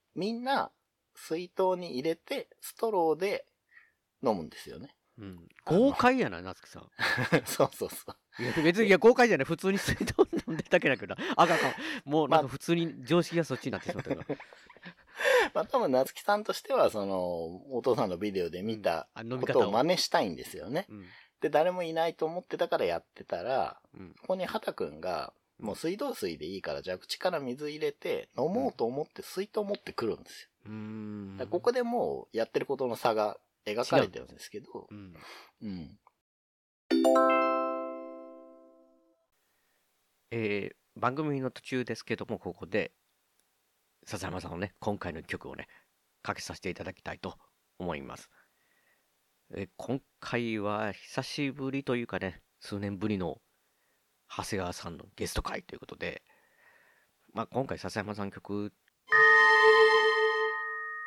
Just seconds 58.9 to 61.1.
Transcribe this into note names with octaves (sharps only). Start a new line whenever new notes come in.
A4 C6 D#6 A6 A#6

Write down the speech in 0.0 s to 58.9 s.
う。みんな、水筒に入れて、ストローで飲むんですよね。うん。豪快やな、夏木さん。そうそうそう。いや、別に、いや、豪快じゃない。普通に水筒飲んでたけだけど。あかんあかん。もう、なんか普通に常識がそっちになってしまったから。まあ多分、夏木さんとしては、その、お父さんのビデオで見たことを真似したいんですよね。うん。で、誰もいないと思ってたからやってたら、うん。ここに畑くんが、もう水道水でいいから蛇口から水入れて、飲もうと思って水筒持ってくるんですよ。うーん。ここでもう、やってることの差が描かれてるんですけどう、ん。うん。えー、番組の途中ですけども、ここで、笹山さんのね、今回の曲をね、かけさせていただきたいと思います。えー今回は久しぶりというかね、数年ぶりの長谷川さんのゲスト会ということで、まあ今回笹山さん曲